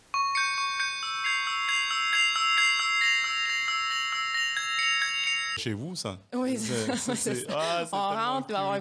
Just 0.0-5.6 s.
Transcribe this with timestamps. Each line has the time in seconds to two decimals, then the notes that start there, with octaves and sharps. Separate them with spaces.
0.14 C#6
0.35 G6 C#7
0.58 C#6
0.80 G6 C#7
1.03 E6
1.24 G#6 C7 F7
1.47 E6
1.68 G#6 C7 F7
1.91 E6
2.13 G#6 C7 F7
2.36 E6
2.57 G#6 C7 F7
2.79 E6
3.01 A#6 F7
3.24 E6
3.46 A#6 F7
3.68 E6
3.91 A#6 F7
4.12 E6
4.34 A#6 F7
4.57 G#6
4.79 C#7 F7
5.02 G#6
5.24 C#7 F7